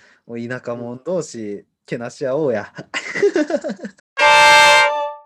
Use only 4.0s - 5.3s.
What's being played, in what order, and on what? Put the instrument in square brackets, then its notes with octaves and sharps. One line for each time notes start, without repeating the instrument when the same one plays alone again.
[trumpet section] A#4 C5 [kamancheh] D5 A5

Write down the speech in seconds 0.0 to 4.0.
もう田舎者同士、けなし合おうや。